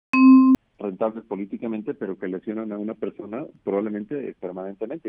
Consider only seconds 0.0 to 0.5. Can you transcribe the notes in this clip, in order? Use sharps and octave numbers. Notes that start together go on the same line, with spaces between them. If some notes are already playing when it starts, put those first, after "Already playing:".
C4